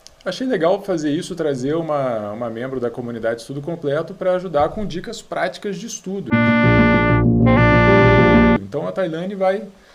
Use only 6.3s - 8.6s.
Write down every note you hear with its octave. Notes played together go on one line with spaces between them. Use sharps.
A#2 D4
A#2
A#1
A#2
A#2
A#1
A#1
A#1
C4
A#1 D4
A#1
G3
A#1
A#1
A#2